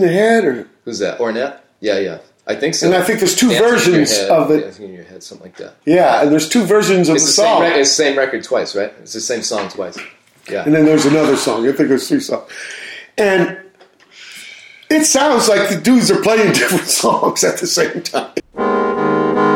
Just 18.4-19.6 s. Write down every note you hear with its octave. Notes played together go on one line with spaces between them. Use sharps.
D#2 D#3 G#3 B3
D#2 D#3 G#3 B3
D#3 G#3 B3